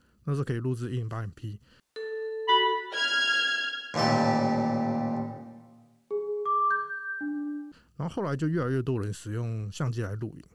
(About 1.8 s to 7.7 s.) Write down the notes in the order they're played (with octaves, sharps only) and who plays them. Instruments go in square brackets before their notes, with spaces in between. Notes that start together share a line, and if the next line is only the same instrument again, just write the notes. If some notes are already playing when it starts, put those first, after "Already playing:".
[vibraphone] A4
[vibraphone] F#4 A4 [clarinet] B5
[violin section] F6 G#6
[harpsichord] A1 D#2 A#2 G3 A4
[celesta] G#4
D6
G6
D4